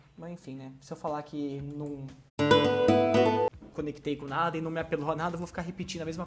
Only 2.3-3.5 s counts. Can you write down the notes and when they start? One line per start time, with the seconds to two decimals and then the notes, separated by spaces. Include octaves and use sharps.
2.39 D3
2.51 B4
2.64 B3
2.88 B3 E4
3.14 B3 F#4
3.25 A4